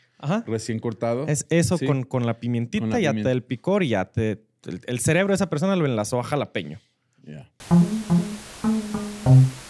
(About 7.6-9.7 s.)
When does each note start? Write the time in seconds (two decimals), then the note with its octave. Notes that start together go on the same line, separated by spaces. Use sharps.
7.71 F3
7.81 G#3
7.91 A3
8.01 G#3
8.10 F3
8.18 G#3
8.64 A3
8.79 G#3
8.94 G#3
9.26 C3